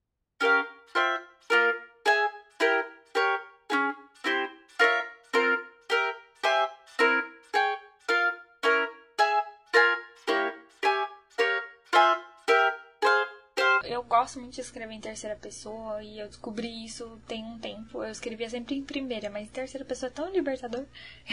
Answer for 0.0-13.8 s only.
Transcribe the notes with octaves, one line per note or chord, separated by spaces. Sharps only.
C#4 G4 A#4 F5
F4 C5 E5 G5
A#3 F4 A#4
G#4 E5 G#5
E4 G4 A#4
G4 A#4 C#5
C#4 E4 G#4
C4 E4 G4 C5
F4 A#4 C#5 E5
C4 F4 A#4
G4 A#4 E5
G4 C5 E5 G#5
C4 E4 A#4
G#4 C#5 G5
F4 A#4 F5
C#4 E4 A#4
G#4 E5 G#5
F4 A#4 F5 G#5
A#3 E4 G4 C#5
G4 C#5 E5 G#5
G4 A#4 C#5 F5
F4 C5 E5 G#5
G4 A#4 E5
G#4 C5 F5
G4 C5 F5